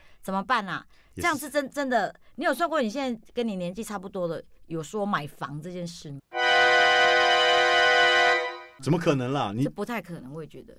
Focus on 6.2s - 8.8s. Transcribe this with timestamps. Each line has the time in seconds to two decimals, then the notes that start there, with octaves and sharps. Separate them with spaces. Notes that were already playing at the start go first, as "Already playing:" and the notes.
6.34 F4 B4 D#5 F#5 G5 B5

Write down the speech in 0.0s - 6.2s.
怎么办啊？这样是真真的，你有算过你现在跟你年纪差不多的，有说买房这件事吗？